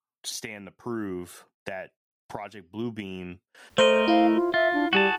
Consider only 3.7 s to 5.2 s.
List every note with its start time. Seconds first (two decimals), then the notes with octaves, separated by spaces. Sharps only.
3.78 A3 A4 A#4 C5 D#5
4.08 E4 F5
4.35 F4
4.54 F4 E5
4.74 D4
4.93 G3 F#4 G#4 A5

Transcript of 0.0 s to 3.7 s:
stand to prove that Project Bluebeam